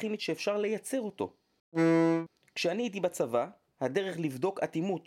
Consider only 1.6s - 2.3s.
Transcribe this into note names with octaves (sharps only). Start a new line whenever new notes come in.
E3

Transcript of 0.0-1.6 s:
כימית שאפשר לייצר אותו.